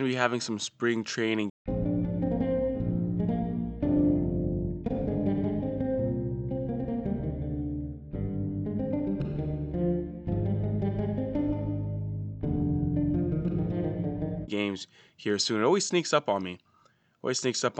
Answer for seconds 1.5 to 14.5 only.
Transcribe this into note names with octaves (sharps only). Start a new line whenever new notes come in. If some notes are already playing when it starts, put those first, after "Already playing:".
A#1 G#2 C4
D4
D4
C4
A#3
C4
A#1 G#2
G#3
A#3
G1 F2 C3 D4
A#3
G#1 G2 D3 C4
G#3
G3
G3
G#3
C4
C4
C2 A#2
C4
A#3
C4
A#3
D2 C3 G3
D#3
D3
G#1 G2 D3
G#3
C4
D4
G3
D2 D3 D#3
D#3
F3
G#1 G#2 F3
G3
G#3
G3
G#3
C4
G#1 G#2 D4
D4
F1 D#2 D3
D4
F3
D#3
F3
A#1 G#2
D#3
F3
D#3
D3
D#3